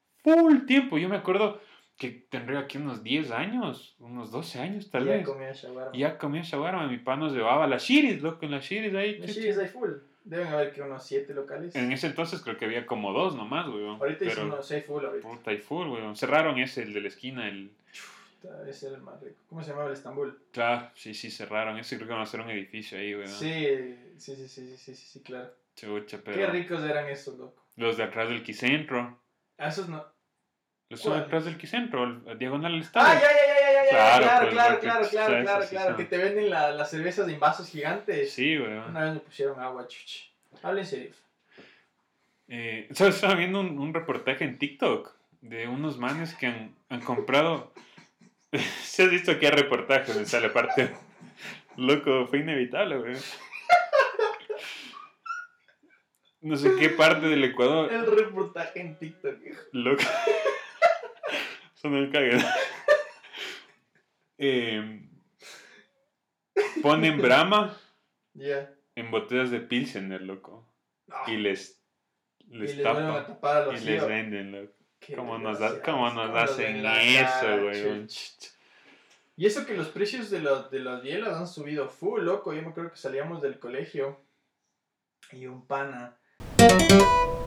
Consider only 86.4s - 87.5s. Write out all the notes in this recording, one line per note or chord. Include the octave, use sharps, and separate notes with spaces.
A#3
F#3
E4
G3
B4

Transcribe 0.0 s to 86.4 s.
full tiempo. Yo me acuerdo que tendría aquí unos 10 años, unos 12 años tal Ya vez. comía shawarma. Ya comía shawarma, mi pa nos llevaba a las shiris, loco, en las shiris ahí. Los chucha. hay full. Deben haber que unos siete locales. En ese entonces creo que había como dos nomás, weón. Ahorita hizo Pero, unos hay full ahorita. puta, y full, weón. Cerraron ese, el de la esquina, el... Era el más rico. ¿Cómo se llamaba el Estambul? Claro, sí, sí, cerraron. Ese creo que van a hacer un edificio ahí, weón. Sí, sí, sí, sí, sí, sí, sí, sí, claro. Chucha, Qué pero... ricos eran esos, loco. Los de atrás del Quicentro. A esos no. Los de atrás del Quicentro, diagonal al Ah, estadio. ya, ya, ya, ya, ya, ya, Claro, claro, pues, claro, claro, tú claro, sabes, claro, claro, que te venden la- las cervezas en vasos gigantes. Sí, weón. Una vez me pusieron agua, chuchi. Habla en serio. Eh, ¿sabes? Estaba viendo un, un reportaje en TikTok de unos manes que han, han comprado. ¿Se has visto qué reportaje me sale aparte? Loco, fue inevitable, güey. No sé qué parte del Ecuador. El reportaje en TikTok, hijo. Loco. Eso no me cague. Eh, ponen Brahma en botellas de Pilsener, loco. Ah, Y les, y les les vuelven a tapan. tapar a Y les venden, loco. ¿Cómo nos, da- cómo nos hacen eso, güey? Y eso que los precios de, los de las bielas han subido full, loco. Yo me acuerdo que salíamos del colegio y un pana